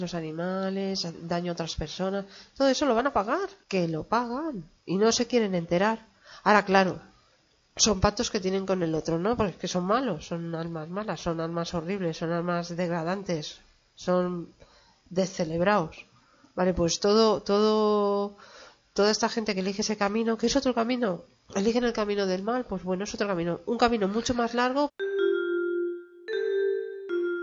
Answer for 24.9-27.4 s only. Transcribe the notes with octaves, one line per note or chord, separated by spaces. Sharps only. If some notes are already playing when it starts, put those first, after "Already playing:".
G4
F4
A4
G4
F4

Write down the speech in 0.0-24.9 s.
los animales, daño a otras personas, todo eso lo van a pagar. Que lo pagan. Y no se quieren enterar. Ahora, claro, son pactos que tienen con el otro, ¿no? Porque son malos, son almas malas, son almas horribles, son almas degradantes, son descelebrados. Vale, pues todo, todo, toda esta gente que elige ese camino, que es otro camino, eligen el camino del mal, pues bueno, es otro camino, un camino mucho más largo